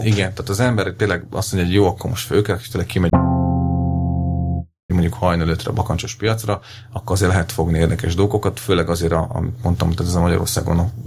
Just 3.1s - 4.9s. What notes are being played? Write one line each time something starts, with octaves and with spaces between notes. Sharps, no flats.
E2 C3 F3 C4